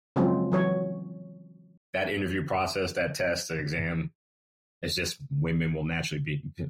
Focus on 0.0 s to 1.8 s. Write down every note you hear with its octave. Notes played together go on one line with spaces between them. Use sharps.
C#3 F3 F#3 G#3 C4
E3 F#3 C#5